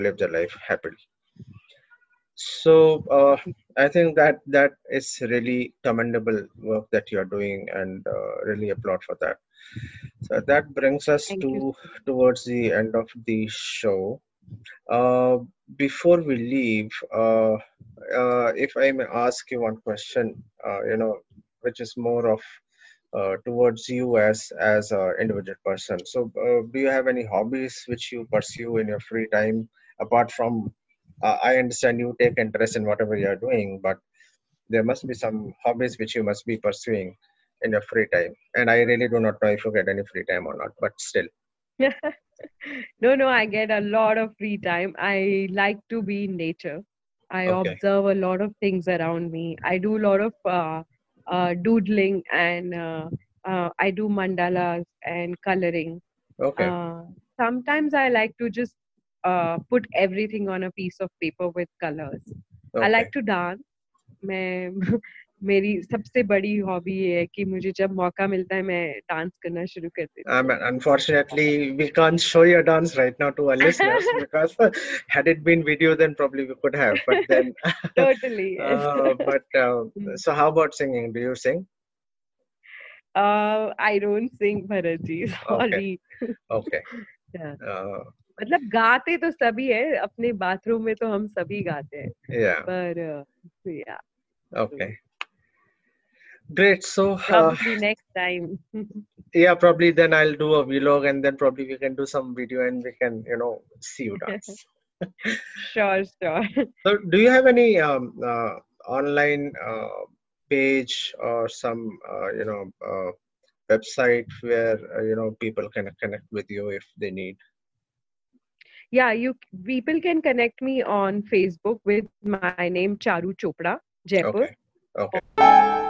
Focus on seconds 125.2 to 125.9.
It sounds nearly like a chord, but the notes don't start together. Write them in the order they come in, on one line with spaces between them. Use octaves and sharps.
A4 G5 G#5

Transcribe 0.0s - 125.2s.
live their life happily so uh, i think that that is really commendable work that you're doing and uh, really applaud for that. So that brings us Thank to you. towards the end of the show. Uh, before we leave uh, uh, if i may ask you one question uh, you know which is more of uh, towards you as as an individual person. So uh, do you have any hobbies which you pursue in your free time apart from uh, I understand you take interest in whatever you're doing, but there must be some hobbies which you must be pursuing in your free time. And I really do not know if you get any free time or not, but still. no, no, I get a lot of free time. I like to be in nature. I Okay. observe a lot of things around me. I do a lot of uh, uh, doodling and uh, uh, I do mandalas and coloring. Okay. Uh, sometimes I like to just uh, put everything on a piece of paper with colors. I okay. like to dance. मैं मेरी सबसे बड़ी hobby ये है कि मुझे जब मौका मिलता है मैं डांस करना शुरू कर देती Um, unfortunately, we can't show your dance right now to our listeners because had it been video, then probably we could have. But then, हूँ totally uh, but uh, so how about singing? Do you sing? uh, I don't sing Uh, मतलब गाते तो सभी है अपने bathroom में तो हम सभी गाते हैं yeah. पर uh, yeah Okay. Great. So, uh, next time yeah probably then i'll do a vlog and then probably we can do some video and we can you know see you dance sure sure so do you have any um, uh, online uh, page or some uh, you know uh, website where uh, you know people can connect with you if they need yeah you people can connect me on facebook with my name charu chopra jaipur. Okay okay.